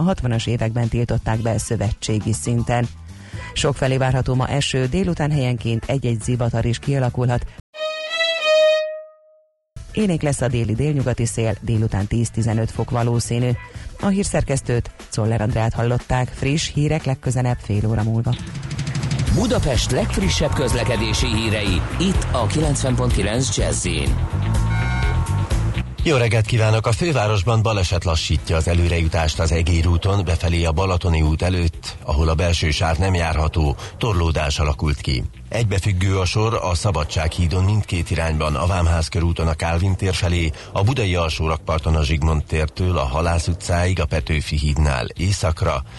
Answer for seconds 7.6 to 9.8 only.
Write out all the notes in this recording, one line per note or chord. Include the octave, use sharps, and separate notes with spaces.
D#5
E5
D#5